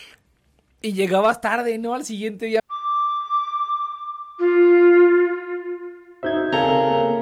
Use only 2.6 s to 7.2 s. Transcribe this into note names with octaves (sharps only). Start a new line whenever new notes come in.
D6
F4
D#4 F#4 C5 E5 G6 G#6
C#3 C4 A4 A#4 A#5
A#3